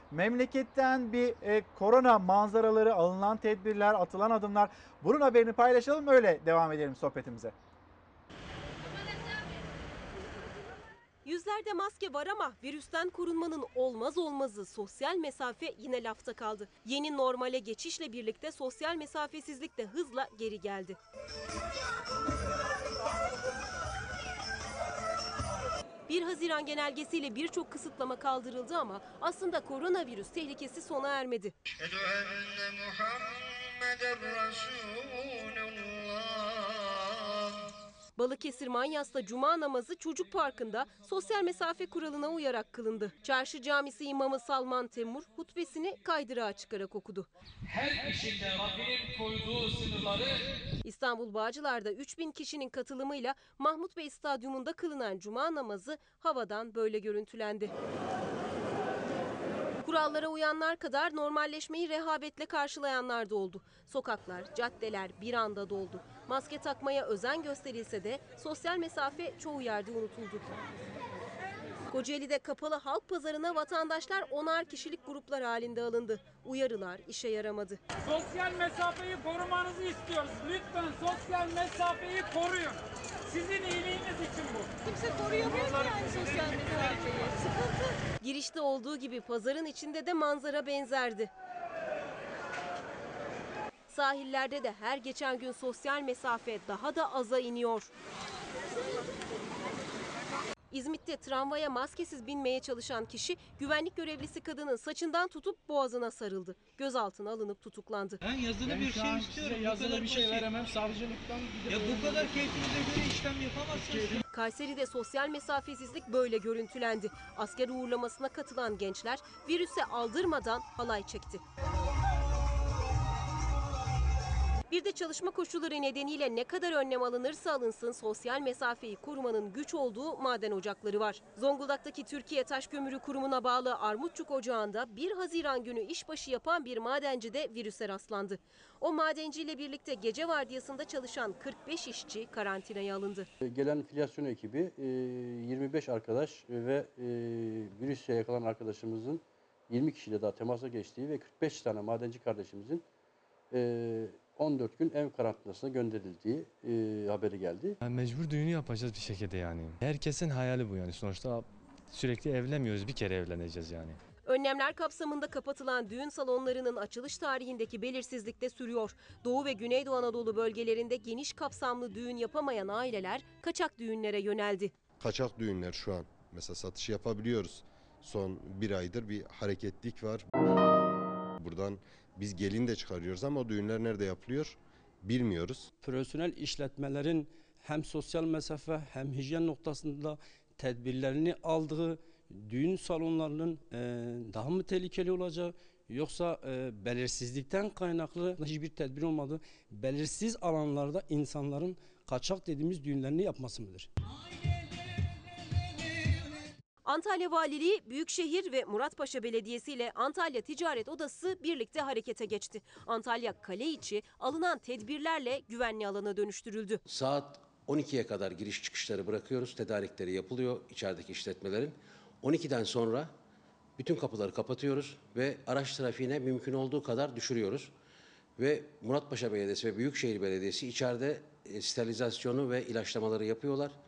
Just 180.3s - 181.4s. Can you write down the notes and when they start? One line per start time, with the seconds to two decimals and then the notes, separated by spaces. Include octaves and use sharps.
180.34 C3 D#3 F#3 E5
180.57 D#5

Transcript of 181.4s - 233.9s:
Buradan biz gelin de çıkarıyoruz ama o düğünler nerede yapılıyor bilmiyoruz. profesyonel işletmelerin hem sosyal mesafe hem hijyen noktasında tedbirlerini aldığı düğün salonlarının e, daha mı tehlikeli olacağı yoksa e, belirsizlikten kaynaklı hiçbir tedbir olmadığı belirsiz alanlarda insanların kaçak dediğimiz düğünlerini yapması mıdır? Antalya Valiliği, Büyükşehir ve Muratpaşa Belediyesi ile Antalya Ticaret Odası birlikte harekete geçti. Antalya kale içi alınan tedbirlerle güvenli alana dönüştürüldü. Saat 12'ye kadar giriş çıkışları bırakıyoruz. Tedarikleri yapılıyor içerideki işletmelerin. 12'den sonra bütün kapıları kapatıyoruz ve araç trafiğine mümkün olduğu kadar düşürüyoruz. Ve Muratpaşa Belediyesi ve Büyükşehir Belediyesi içeride e, sterilizasyonu ve ilaçlamaları yapıyorlar.